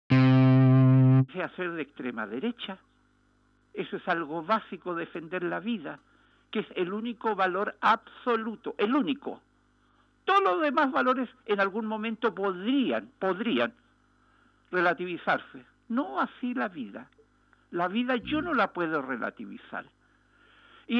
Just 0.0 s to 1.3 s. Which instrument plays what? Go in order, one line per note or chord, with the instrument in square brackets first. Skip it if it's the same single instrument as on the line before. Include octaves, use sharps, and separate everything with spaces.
[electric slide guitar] C3